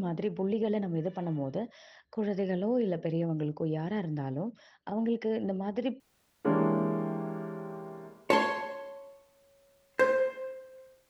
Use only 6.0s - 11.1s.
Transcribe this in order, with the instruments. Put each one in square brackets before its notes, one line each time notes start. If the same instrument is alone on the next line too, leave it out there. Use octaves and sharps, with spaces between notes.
[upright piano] C3 E3 G#3 A#3 C#4 D4
[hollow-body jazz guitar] C#5 A5 C6
C5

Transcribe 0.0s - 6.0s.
மாதிரி புள்ளிகளை நம்ம இது பண்ணும்போது குழந்தைகளோ இல்லை பெரியவங்களுக்கோ யாராக இருந்தாலும் அவங்களுக்கு இந்த மாதிரி